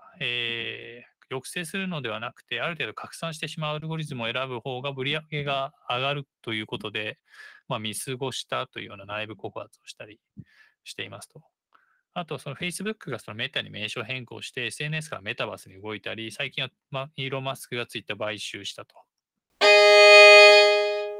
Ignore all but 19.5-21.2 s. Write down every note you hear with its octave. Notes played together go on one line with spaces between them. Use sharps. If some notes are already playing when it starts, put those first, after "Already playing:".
G#4 D#5